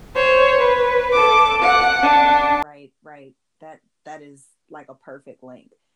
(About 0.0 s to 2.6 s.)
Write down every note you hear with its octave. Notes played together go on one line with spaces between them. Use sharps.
C5 C#5
B4
A4 D6
F#5
D4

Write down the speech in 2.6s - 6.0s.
Right, right that that is like a perfect link